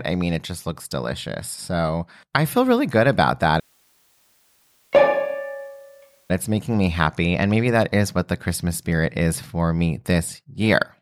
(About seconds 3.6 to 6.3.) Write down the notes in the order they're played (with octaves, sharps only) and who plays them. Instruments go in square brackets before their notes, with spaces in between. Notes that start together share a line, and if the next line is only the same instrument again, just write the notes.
[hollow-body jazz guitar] C#5 D5 F#5 G#5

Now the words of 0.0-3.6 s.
I mean, it just looks delicious. So I feel really good about that.